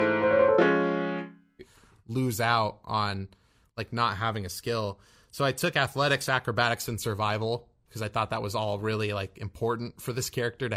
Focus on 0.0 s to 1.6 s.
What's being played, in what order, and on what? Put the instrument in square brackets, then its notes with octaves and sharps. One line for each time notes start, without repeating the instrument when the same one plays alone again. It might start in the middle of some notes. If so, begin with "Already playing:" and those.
Already playing: [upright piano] G#2 E3 A3 [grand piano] C5
[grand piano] C5
C#5
C5
A4
[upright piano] F3 G#3 C#4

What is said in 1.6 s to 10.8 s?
like lose out on like not having a skill. So I took athletics, acrobatics, and survival because I thought that was all really like important for this character to